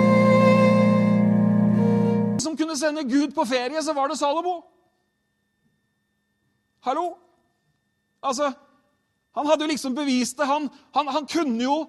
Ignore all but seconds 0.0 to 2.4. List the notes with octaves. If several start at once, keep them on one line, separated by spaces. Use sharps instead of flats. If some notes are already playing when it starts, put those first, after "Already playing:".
Already playing: A#2 F3 G#3 C5
A#4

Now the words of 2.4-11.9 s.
som kunne sende Gud på ferie, så var det Salomo. Hallo? Altså, Han hadde jo liksom bevist det. Han, han, han, kunne jo,